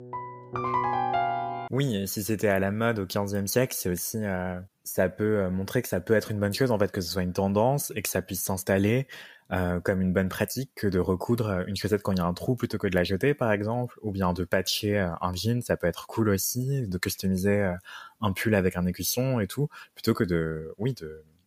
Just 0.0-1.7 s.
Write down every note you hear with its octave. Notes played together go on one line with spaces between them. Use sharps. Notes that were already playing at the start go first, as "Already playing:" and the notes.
Already playing: B2
B5
B2 D6
C6
B5
G#5
G5
F5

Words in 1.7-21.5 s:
Oui, et si c'était à la mode au 15e siècle, c'est aussi euh, ça peut euh, montrer que ça peut être une bonne chose en fait que ce soit une tendance et que ça puisse s'installer euh, comme une bonne pratique que de recoudre une chaussette quand il y a un trou plutôt que de la jeter par exemple ou bien de patcher un jean ça peut être cool aussi de customiser un pull avec un écusson et tout plutôt que de oui de